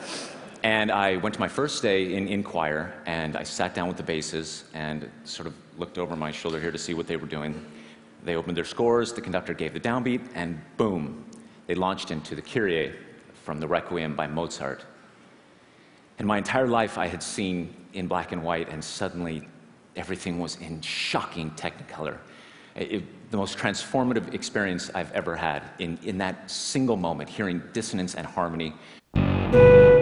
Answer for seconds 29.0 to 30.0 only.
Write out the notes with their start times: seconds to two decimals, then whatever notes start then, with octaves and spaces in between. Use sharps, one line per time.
29.16 F#1
29.53 G1 B2 B4